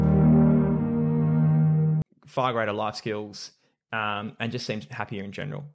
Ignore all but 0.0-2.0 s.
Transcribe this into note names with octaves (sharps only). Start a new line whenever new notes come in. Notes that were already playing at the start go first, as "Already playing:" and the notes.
Already playing: D#2 D#3 G3
A#3
G2 D#3 A#3